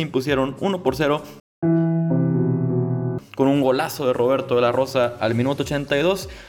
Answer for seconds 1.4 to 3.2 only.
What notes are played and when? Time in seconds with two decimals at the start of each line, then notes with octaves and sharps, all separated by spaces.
1.63 E3
2.10 C3
2.34 B2
2.70 B2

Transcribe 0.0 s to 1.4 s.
impusieron 1 por 0